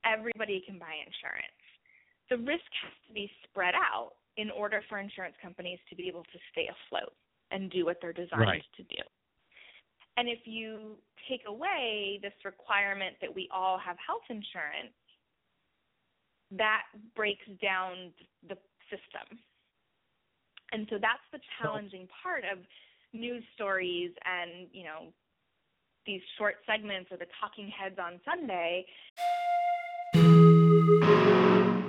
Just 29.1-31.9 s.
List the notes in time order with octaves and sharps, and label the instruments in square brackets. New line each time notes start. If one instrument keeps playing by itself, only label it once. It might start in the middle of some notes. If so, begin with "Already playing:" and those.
[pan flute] F5
[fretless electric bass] E3 [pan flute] G#4
[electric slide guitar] A#2 F#3 G#3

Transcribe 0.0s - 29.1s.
everybody can buy insurance, the risk has to be spread out in order for insurance companies to be able to stay afloat and do what they're designed Right. to do. And if you take away this requirement that we all have health insurance, that breaks down the system. And so that's the challenging part of news stories and, you know, these short segments or the talking heads on Sunday